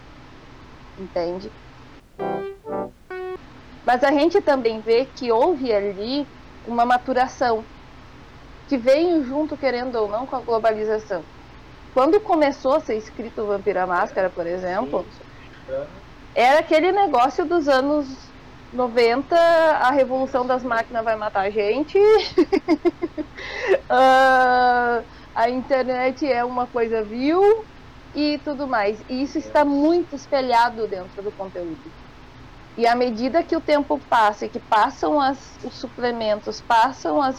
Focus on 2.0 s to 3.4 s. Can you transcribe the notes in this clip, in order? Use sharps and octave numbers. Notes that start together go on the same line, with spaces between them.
C3 E3 G3 C4 F#4 G4
B1 B2 G3 D4 A4
F#4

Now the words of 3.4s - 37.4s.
Mas a gente também vê que houve ali uma maturação que veio junto, querendo ou não, com a globalização. Quando começou a ser escrito Vampira Máscara, por exemplo, era aquele negócio dos anos 90, a revolução das máquinas vai matar a gente. uh, a internet é uma coisa vil e tudo mais. E isso está muito espelhado dentro do conteúdo. E à medida que o tempo passa e que passam as, os suplementos, passam as